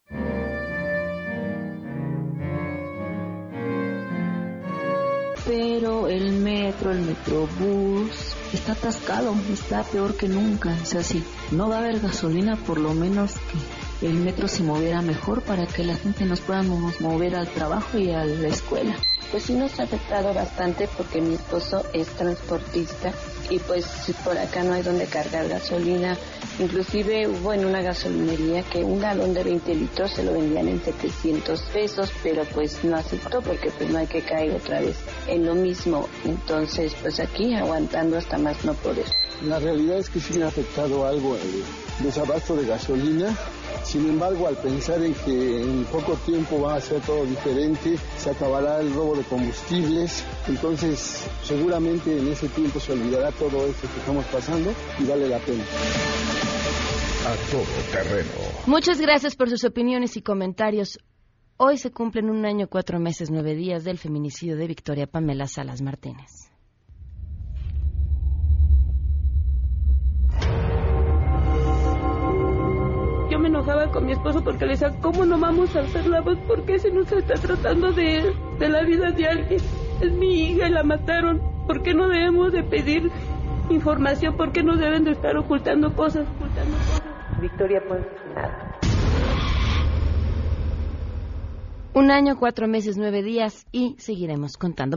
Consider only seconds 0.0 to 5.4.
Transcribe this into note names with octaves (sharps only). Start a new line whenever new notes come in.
D2 C3 E3 G3 A#3 D5
F2 D3 F3
G#2 E3 G3 A#3
D#2 C#3 E3
F2 D3 F3 C#5
G#2 F3 G#3
A#2 G3 A#3 C#4 C5
G#2 F3 A3 C4
C3 D#3 F#3 C#5